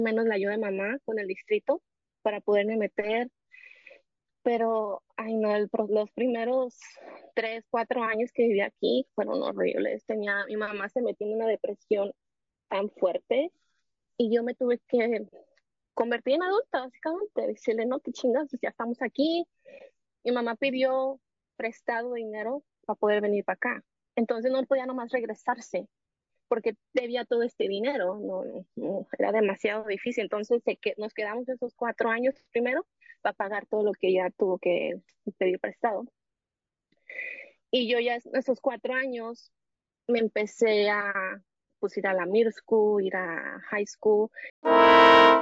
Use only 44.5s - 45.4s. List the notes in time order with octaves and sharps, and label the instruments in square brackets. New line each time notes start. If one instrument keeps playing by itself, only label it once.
[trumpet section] A3 C4 D#4 E4 A#4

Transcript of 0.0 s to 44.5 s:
menos la ayuda de mamá con el distrito para poderme meter. Pero, ay no, el, los primeros tres, cuatro años que viví aquí fueron horribles. Tenía, mi mamá se metió en una depresión tan fuerte y yo me tuve que convertí en adulta, básicamente. Decirle, no, qué chingas, ya estamos aquí. Mi mamá pidió prestado dinero para poder venir para acá. Entonces no podía nomás regresarse porque debía todo este dinero. No, era demasiado difícil. Entonces que, nos quedamos esos cuatro años primero para pagar todo lo que ella tuvo que pedir prestado. Y yo ya esos cuatro años me empecé a pues ir a la middle school, ir a high school